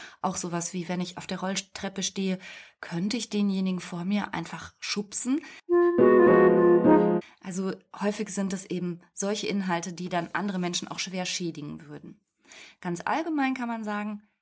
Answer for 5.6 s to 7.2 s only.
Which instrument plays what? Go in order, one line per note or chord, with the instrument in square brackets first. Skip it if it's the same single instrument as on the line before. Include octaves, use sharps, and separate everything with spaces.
[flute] F4
[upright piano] G#3 B3 [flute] F#4
[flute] F4
[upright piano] F3 G#3 [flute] F#4
[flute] F4
[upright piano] F3 G#3 [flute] D#4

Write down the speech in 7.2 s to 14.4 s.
Also häufig sind es eben solche Inhalte, die dann andere Menschen auch schwer schädigen würden. Ganz allgemein kann man sagen,